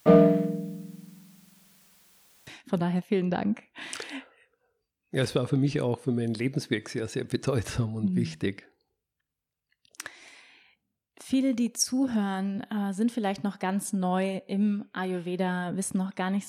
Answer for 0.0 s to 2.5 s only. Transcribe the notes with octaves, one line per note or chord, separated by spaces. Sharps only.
E3 F#3 G#3 D4 A#4 E5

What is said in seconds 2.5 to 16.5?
Von daher vielen Dank. Ja, es war für mich auch für meinen Lebensweg sehr, sehr bedeutsam und mhm. wichtig. Viele, die zuhören, äh, sind vielleicht noch ganz neu im Ayurveda, wissen noch gar nicht